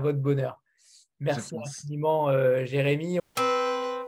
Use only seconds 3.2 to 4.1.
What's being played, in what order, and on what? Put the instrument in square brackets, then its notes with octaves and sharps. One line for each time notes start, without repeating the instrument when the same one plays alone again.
[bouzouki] C4 [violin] B4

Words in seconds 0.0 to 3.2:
votre bonheur. Merci infiniment, Jérémy.